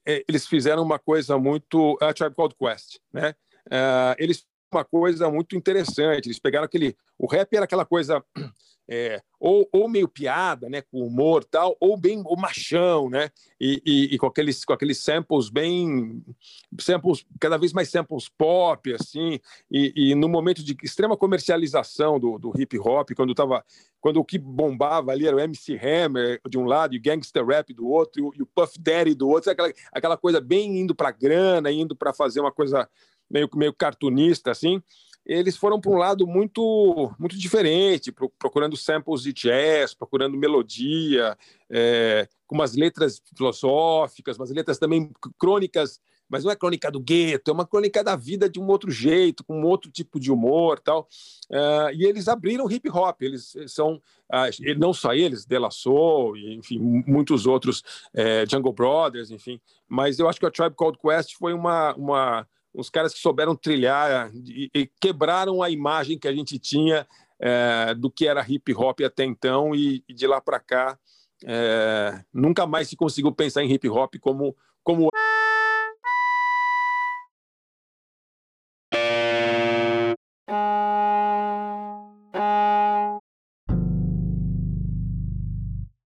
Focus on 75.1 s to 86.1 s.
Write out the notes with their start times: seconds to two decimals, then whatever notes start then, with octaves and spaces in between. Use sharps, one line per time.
75.15 A4
76.06 B5
78.94 F4 D5
80.49 G#3
82.34 G#3
83.69 G1 B2 D3 F3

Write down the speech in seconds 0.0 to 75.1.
é, eles fizeram uma coisa muito. A Tribe Called Quest, né? É, eles uma coisa muito interessante. Eles pegaram aquele. O rap era aquela coisa. É, ou, ou meio piada, né, com humor tal, ou bem o machão, né, e, e, e, com aqueles com aqueles samples bem samples cada vez mais samples pop assim, e, e no momento de extrema comercialização do, do hip hop, quando tava quando o que bombava ali era o MC Hammer de um lado e o Gangster Rap do outro e o, e o Puff Daddy do outro, aquela, aquela coisa bem indo para grana, indo para fazer uma coisa meio meio cartunista assim eles foram para um lado muito muito diferente, procurando samples de jazz, procurando melodia, é, com umas letras filosóficas, umas letras também crônicas, mas não é crônica do gueto, é uma crônica da vida de um outro jeito, com um outro tipo de humor tal. Uh, e eles abriram hip hop, eles são, uh, não só eles, De La Soul, e, enfim, muitos outros, uh, Jungle Brothers, enfim, mas eu acho que a Tribe Called Quest foi uma, uma uns caras que souberam trilhar e, e quebraram a imagem que a gente tinha é, do que era hip hop até então e, e de lá para cá é, nunca mais se conseguiu pensar em hip hop como como